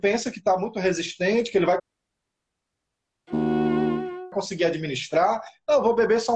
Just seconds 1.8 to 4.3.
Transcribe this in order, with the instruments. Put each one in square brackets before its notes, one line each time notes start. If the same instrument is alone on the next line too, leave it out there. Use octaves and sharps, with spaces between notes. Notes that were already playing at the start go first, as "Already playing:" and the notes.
[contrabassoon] D#2 [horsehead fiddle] F#4